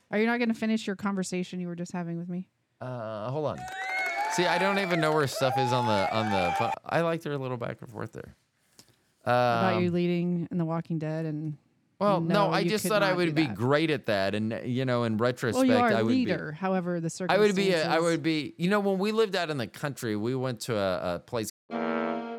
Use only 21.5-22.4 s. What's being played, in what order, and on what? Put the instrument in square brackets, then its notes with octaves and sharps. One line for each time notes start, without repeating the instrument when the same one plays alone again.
[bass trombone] E2 [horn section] A#3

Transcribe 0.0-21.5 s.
Are you not going to finish your conversation you were just having with me? Uh, hold on. See, I don't even know where stuff is on the on the. I like their little back and forth there. About you Um, leading in The Walking Dead and. Well, no, No, I just thought I would be great at that, and you know, in retrospect, Well, you are I a would leader. However, the be. I would be. A, I would be. You know, when we lived out in the country, we went to a, a place